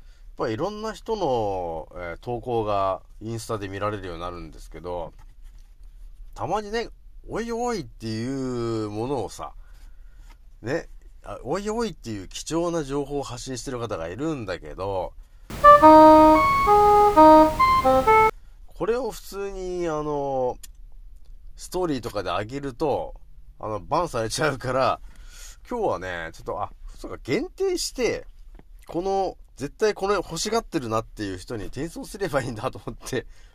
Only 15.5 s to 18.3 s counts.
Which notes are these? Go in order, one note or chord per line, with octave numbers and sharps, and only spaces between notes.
D5
D#4
C#6
G#4
D#4
C6
C4
A4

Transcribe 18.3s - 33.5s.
これを普通に、あの、ストーリーとかで上げると、あの、バンされちゃうから、今日はね、ちょっと、あ、そうか、限定して、この、絶対これ欲しがってるなっていう人に転送すればいいんだと思って、